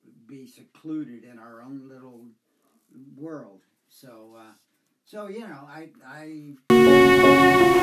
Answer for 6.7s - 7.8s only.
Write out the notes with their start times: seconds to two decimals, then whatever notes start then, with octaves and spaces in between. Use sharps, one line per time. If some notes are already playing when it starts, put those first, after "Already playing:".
Already playing: A#3 F#4
6.87 C#4
7.23 C#4
7.60 F4